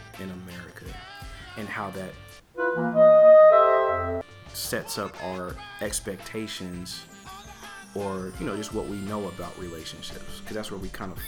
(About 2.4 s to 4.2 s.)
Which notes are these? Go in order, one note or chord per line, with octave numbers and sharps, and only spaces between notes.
E4 F4 B4
E3 A#3
D#5
G4 A4 C5 E5
F2